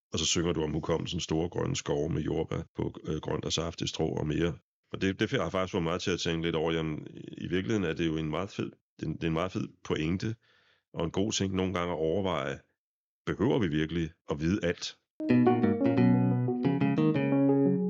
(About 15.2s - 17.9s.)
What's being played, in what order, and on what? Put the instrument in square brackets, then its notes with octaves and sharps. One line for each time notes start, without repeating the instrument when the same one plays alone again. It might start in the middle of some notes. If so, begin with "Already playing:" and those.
Already playing: [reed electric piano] D#4
[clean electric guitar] B2 [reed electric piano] B3
[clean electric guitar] A#2 [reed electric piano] F#4
[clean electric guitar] G#2 [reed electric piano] A#3
[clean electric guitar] A#2 [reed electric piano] C#4
[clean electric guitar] B2 [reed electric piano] F#3
[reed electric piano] B3
B3
F#4
[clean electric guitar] C#3 [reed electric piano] F3
[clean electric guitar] C#3 [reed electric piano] G#3
[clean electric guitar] D#3 [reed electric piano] A#3
[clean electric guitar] C#3 [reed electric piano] C#4
[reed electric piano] C#4
G#4
F#3